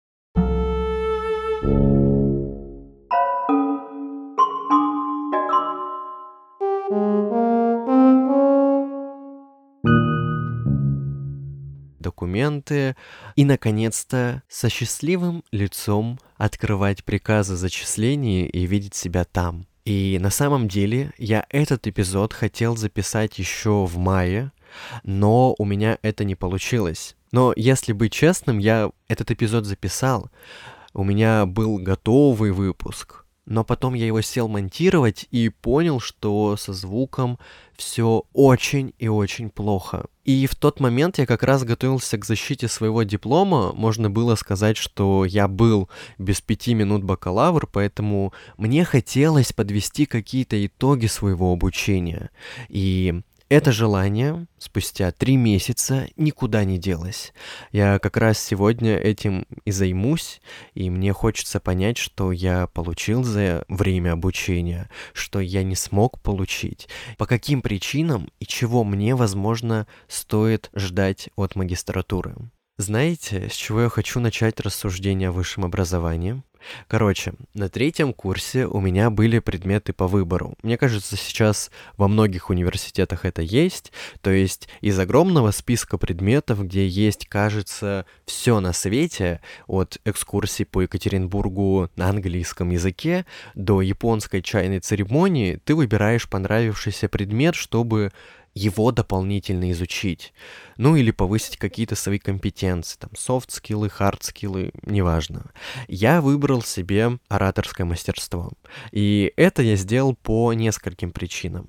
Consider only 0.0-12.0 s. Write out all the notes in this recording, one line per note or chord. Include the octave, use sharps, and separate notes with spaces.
C2 F3 F#3 A4
F#1 C#2
C5 C#5 F5 A#5 B5
C#4 A4 D#6
G#4 C6 C#6
D4 G#5 C6 D6 D#6
F#4 D5 D#5 G#5
C6 D6 E6
G4
G#3
A#3
C4
C#4
D#2 A#2 D#6 F#6
C#2